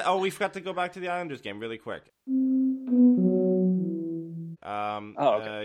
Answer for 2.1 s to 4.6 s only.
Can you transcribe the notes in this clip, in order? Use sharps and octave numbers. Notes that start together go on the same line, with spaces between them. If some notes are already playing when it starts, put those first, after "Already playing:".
C4
B3
F#3
E3